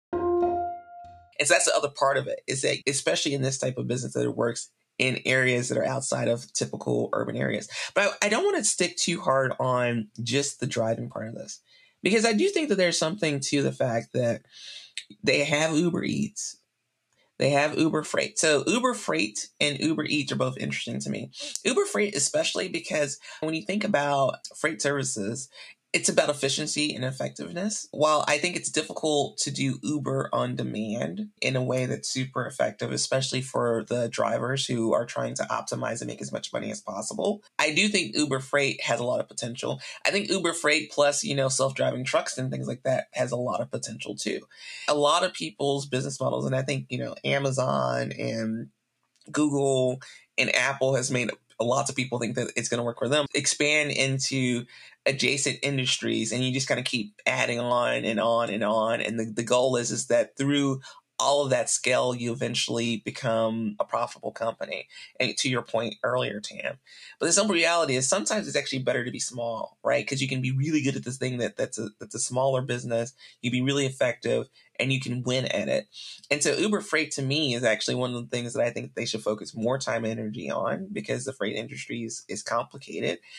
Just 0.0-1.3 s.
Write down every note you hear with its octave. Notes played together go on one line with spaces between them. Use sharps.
F4
F5